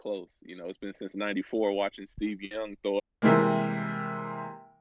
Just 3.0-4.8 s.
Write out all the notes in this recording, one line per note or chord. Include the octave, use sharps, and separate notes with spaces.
C3 E3 G3 G#3 A#3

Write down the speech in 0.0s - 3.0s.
close. You know, it's been since '94 watching Steve Young throw